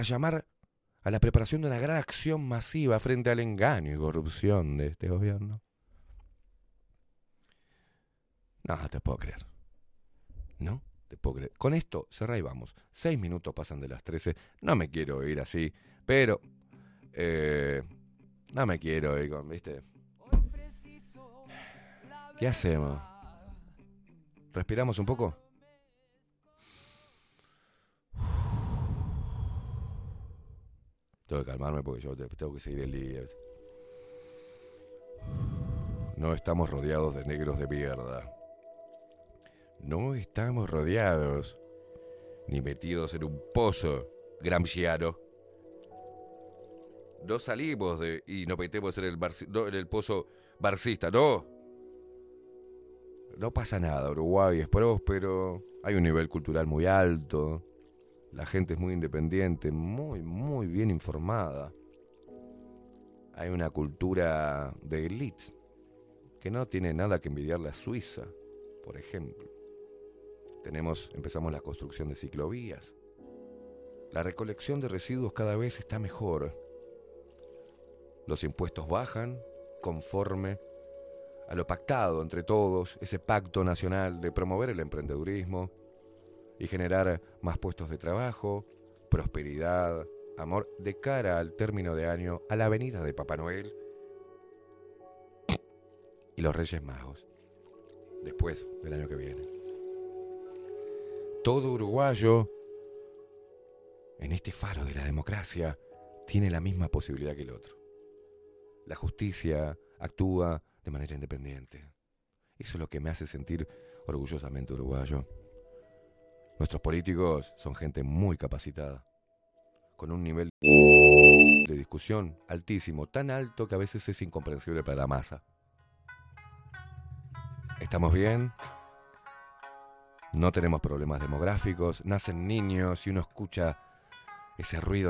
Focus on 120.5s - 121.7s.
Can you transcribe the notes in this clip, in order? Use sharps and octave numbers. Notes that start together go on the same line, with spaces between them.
D2 E7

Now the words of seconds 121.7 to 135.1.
de discusión altísimo, tan alto que a veces es incomprensible para la masa. ¿Estamos bien? No tenemos problemas demográficos, nacen niños y uno escucha ese ruido